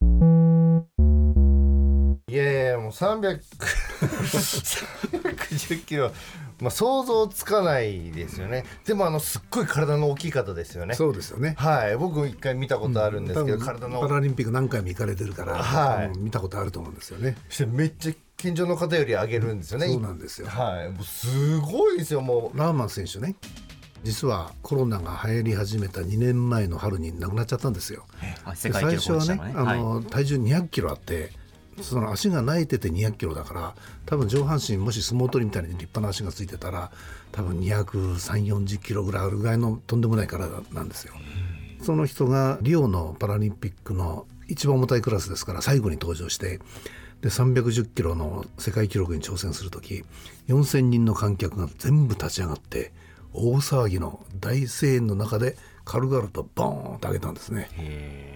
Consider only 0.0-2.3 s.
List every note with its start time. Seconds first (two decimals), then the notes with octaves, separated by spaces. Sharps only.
0.01 A#1
0.21 E3
0.98 D2
1.36 C#2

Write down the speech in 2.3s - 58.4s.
いやいやもう300 310キロ。まあ、想像つかないですよね、でもあのすっごい体の大きい方ですよね。そうですよね。はい。僕一回見たことあるんですけど、うん、体のパラリンピック何回も行かれてるから、はい、見たことあると思うんですよね。めっちゃ健常の方より上げるんですよね。そうなんですよ。はい、もうすごいですよもう。ラーマン選手ね。実はコロナが流行り始めた2年前の春に亡くなっちゃったんですよ。最初はね、あの、体重200キロあって、その足が泣いてて200キロだから多分上半身もし相撲取りみたいに立派な足がついてたら 多分23040キロぐらいあるぐらいのとんでもない体なんですよ。その人がリオのパラリンピックの一番重たいクラスですから最後に登場して で310キロの世界記録に挑戦する時 4000人の観客が全部立ち上がって 大騒ぎの大声援の中で軽々とボーンと上げたんですね。